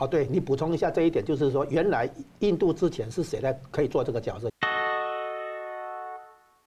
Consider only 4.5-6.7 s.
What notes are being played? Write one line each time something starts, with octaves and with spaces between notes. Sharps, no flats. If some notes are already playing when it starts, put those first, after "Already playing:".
F#4 A4 D#5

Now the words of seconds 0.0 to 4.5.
哦，对，你补充一下这一点，就是说，原来印度之前是谁来可以做这个角色？